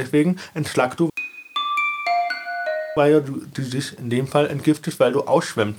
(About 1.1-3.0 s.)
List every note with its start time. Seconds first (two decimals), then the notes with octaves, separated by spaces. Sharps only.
1.17 D#7
1.56 D6
1.77 D7
2.07 F5
2.30 F#6
2.66 D#5